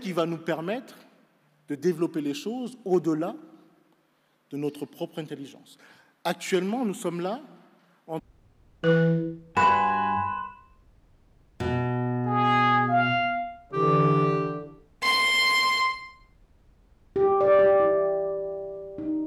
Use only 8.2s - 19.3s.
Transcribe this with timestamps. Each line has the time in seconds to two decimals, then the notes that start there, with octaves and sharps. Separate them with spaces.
8.84 E3 B4
9.57 G2 F#4 B4 G#5 C6 F#6 E7
11.60 B2
12.25 G#4
12.88 F5
13.73 D3 E3 G4
15.03 C6
17.16 G4
17.41 D5
17.59 G4
17.80 E4
18.98 D#4